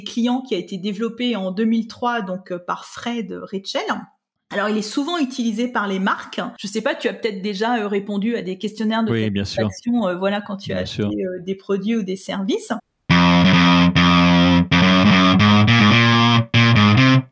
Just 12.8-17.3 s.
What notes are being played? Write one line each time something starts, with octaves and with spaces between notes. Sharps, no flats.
F2
F#2
F2
F2
F2
F#2
G#2
F#2
G#2
A#2
G#2
A#2
A#2
G#2
C3